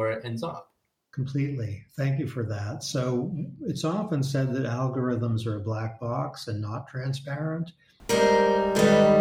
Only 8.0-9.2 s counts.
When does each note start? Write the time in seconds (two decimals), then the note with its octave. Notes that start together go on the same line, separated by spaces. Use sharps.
8.09 G#2 D#3 G3 A#4 C5
8.75 G#2 D#3 G3 A4 B4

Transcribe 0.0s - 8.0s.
where it ends up Completely. Thank you for that. So it's often said that algorithms are a black box and not transparent.